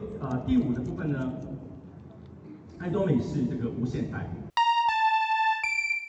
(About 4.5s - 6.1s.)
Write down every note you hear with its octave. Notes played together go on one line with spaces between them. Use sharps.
A#5
A5
D7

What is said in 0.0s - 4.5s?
呃第五的部分呢，爱多美是这个无限代。